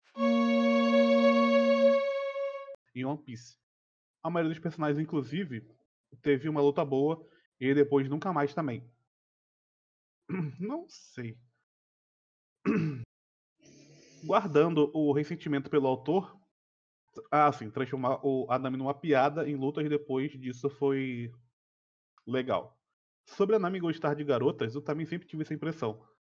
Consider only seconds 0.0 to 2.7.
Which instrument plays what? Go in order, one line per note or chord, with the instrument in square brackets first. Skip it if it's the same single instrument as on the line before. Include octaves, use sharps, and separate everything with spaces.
[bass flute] A#3 [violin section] C#5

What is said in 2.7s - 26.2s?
em One Piece. A maioria dos personagens, inclusive, teve uma luta boa e depois nunca mais também. Não sei. Guardando o ressentimento pelo autor, ah, sim, transformar o Adami numa piada em lutas depois disso foi legal. Sobre a Nami gostar de garotas, eu também sempre tive essa impressão,